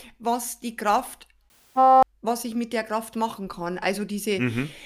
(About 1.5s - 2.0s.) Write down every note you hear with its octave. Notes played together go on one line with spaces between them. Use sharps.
C4